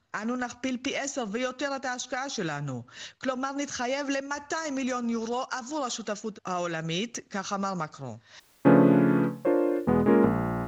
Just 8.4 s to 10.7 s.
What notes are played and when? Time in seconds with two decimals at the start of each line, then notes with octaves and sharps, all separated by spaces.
8.65 C#3 F3 A3 C#4 D4 B4
9.45 D4 F4 A#4 C5 C#5
9.87 E2 B2 G#3 B3
10.06 G#3 A#3 C#4 F4 A#4
10.24 A#1